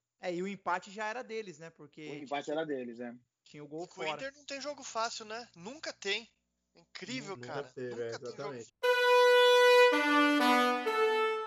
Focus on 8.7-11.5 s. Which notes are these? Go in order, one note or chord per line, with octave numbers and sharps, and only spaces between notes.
B4
D4
B3
A4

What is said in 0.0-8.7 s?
É, e o empate já era deles, né? Porque O empate era deles, né? tinha o gol O fora. Inter não tem jogo fácil, né? Nunca tem. Incrível, Nunca cara. teve, Nunca é, tem jogo exatamente.